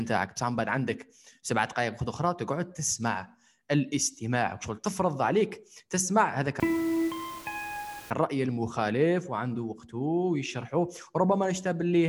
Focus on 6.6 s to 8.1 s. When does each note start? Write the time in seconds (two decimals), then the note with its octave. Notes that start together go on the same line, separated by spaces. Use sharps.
6.63 E4
7.12 C6
7.47 G#5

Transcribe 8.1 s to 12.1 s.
الرأي المخالف وعنده وقته ويشرحه. وربما نشتا باللي